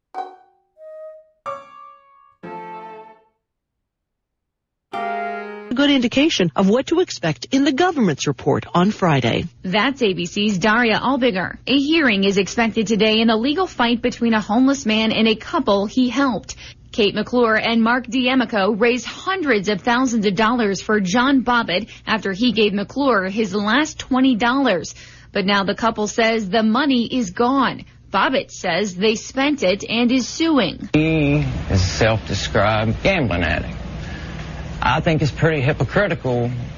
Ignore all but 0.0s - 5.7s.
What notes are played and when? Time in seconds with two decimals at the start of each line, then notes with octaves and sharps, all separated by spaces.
0.14 F#4 G5
0.78 D#5
1.46 C#5 D6
2.43 F3 A3 A4
4.93 G#3 G4 A#4 F5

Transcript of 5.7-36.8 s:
good indication of what to expect in the government's report on Friday. That's ABC's Daria Albinger. A hearing is expected today in a legal fight between a homeless man and a couple he helped. Kate McClure and Mark D'Amico raised hundreds of thousands of dollars for John Bobbitt after he gave McClure his last $20. But now the couple says the money is gone. Bobbitt says they spent it and is suing. He is a self-described gambling addict. I think it's pretty hypocritical